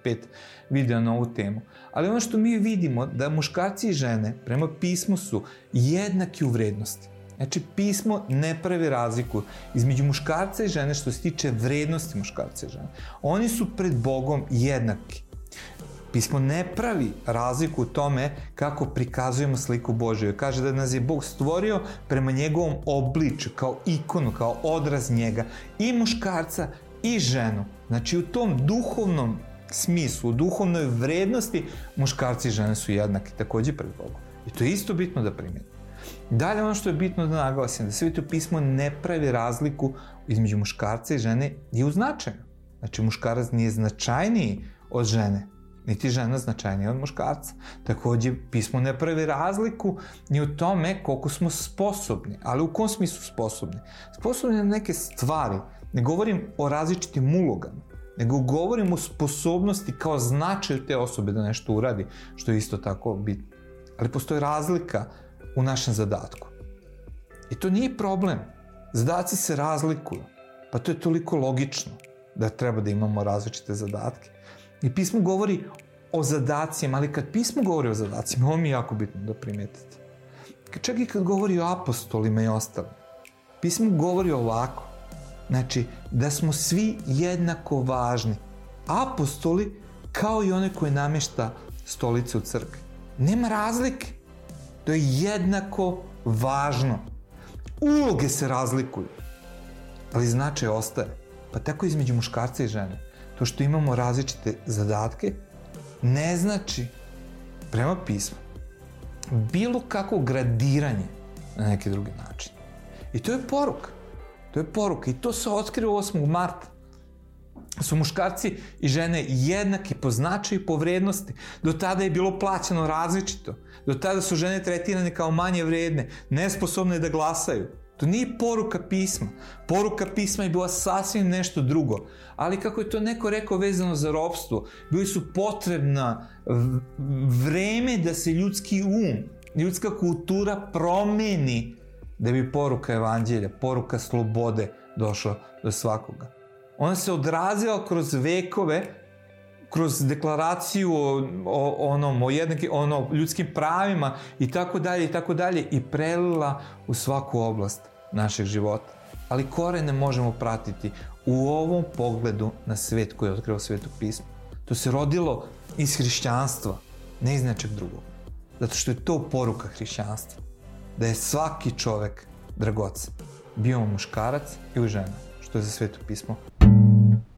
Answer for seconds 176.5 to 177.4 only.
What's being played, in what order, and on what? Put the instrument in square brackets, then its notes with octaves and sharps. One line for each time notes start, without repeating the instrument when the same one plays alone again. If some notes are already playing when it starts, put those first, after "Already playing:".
[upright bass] A2 G3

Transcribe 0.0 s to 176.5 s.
pet videa na ovu temu. Ali ono što mi vidimo, da muškarci i žene prema pismu su jednaki u vrednosti. Znači, pismo ne pravi razliku između muškarca i žene što se tiče vrednosti muškarca i žene. Oni su pred Bogom jednaki. Pismo ne pravi razliku u tome kako prikazujemo sliku Božiju. Kaže da nas je Bog stvorio prema njegovom obliču, kao ikonu, kao odraz njega, i muškarca i ženu. Znači u tom duhovnom smislu, u duhovnoj vrednosti, muškarci i žene su jednaki takođe pred Bogom. I to je isto bitno da primetimo. Dalje ono što je bitno da naglasim, da Sveto pismo ne pravi razliku između muškarca i žene i u značaju. Znači muškarac nije značajniji od žene, niti žena značajnija od muškarca. Takođe, pismo ne pravi razliku ni u tome koliko smo sposobni, ali u kom smislu sposobni? Sposobni na neke stvari. Ne govorim o različitim ulogama, nego govorim o sposobnosti kao značaju te osobe da nešto uradi, što je isto tako bitno. Ali postoji razlika u našem zadatku. I to nije problem. Zadaci se razlikuju. Pa to je toliko logično da treba da imamo različite zadatke. I pismo govori o zadacima, ali kad pismo govori o zadacima, ovo mi je jako bitno da primetite. Čak i kad govori o apostolima i ostalim, Pismo govori ovako, znači da smo svi jednako važni. Apostoli kao i one koje namješta stolice u crkvi. Nema razlike. To je jednako važno. Uloge se razlikuju, ali značaj ostaje. Pa tako između muškarca i žene. To što imamo različite zadatke ne znači prema pismu bilo kako gradiranje na neki drugi način. I to je poruka. To je poruka i to se otkrio 8. marta. Su muškarci i žene jednaki po značaju i po vrednosti. Do tada je bilo plaćano različito. Do tada su žene tretirane kao manje vredne, nesposobne da glasaju. To nije poruka pisma. Poruka pisma je bila sasvim nešto drugo. Ali kako je to neko rekao vezano za ropstvo, bili su potrebna vreme da se ljudski um, ljudska kultura promeni da bi poruka evanđelja, poruka slobode došla do svakoga. Ona se odrazila kroz vekove, kroz deklaraciju o, o onom, o jednaki, ono, ljudskim pravima i tako dalje i tako dalje i prelila u svaku oblast našeg života. Ali korene možemo pratiti u ovom pogledu na svet koji je otkrilo svetu pismo. To se rodilo iz hrišćanstva, ne iz nečeg drugog. Zato što je to poruka hrišćanstva. Da je svaki čovek dragocen. Bio muškarac ili žena, što je za sveto pismo